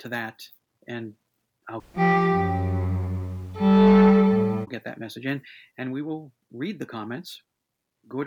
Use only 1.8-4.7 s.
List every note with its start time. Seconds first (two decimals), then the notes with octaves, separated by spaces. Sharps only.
1.95 F3 G4
2.32 F#2
3.58 G3 A4
4.28 A2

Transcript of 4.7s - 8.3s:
get that message in, and we will read the comments, good